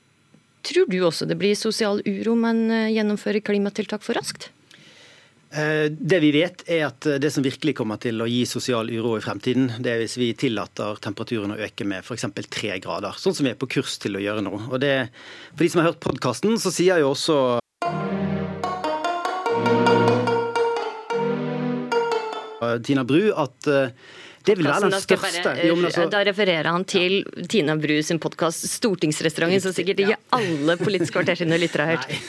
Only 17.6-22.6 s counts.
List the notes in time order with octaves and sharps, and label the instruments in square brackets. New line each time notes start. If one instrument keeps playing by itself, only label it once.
[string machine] F#2 D#3 G3 [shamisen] F4
[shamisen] F#4
D#4
F4
F#4
[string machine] A#2 F#3 B3 D#4 F#4 [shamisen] A#4
[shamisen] A#4
A#4
B4
A#4
A#4
G#4
A4
[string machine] D#3 G3 B3 [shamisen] A#4
[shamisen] A#4
A4
A4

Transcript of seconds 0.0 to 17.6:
Tror du også det blir sosial uro, men en gjennomfører klimatiltak for raskt? Eh, det vi vet er at det som virkelig kommer til å gi sosial uro i fremtiden, det er hvis vi tillater temperaturen å øke med f.eks. tre grader, sånn som vi er på kurs til å gjøre nå. Og det, for de som har hørt podkasten, så sier jo også